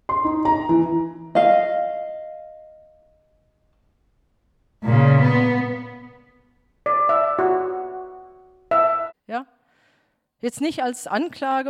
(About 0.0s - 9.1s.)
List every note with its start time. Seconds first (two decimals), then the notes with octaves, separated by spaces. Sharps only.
0.09 C6
0.25 D#4
0.45 A#5
0.69 E3
1.35 D#5 F5
4.84 A#2 C#3
5.22 B3
6.86 D5
7.09 E5
7.39 F#4
8.71 E5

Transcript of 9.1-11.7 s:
Ja? Jetzt nicht als Anklage